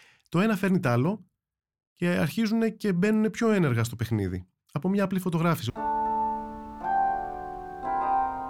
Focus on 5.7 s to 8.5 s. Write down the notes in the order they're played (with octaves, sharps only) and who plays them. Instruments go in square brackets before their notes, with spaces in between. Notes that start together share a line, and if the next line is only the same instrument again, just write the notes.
[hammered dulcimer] A3 D4 A4
A4
F3 F#4 G5
C4 E4 A#4
C5 D#5 G5 A#5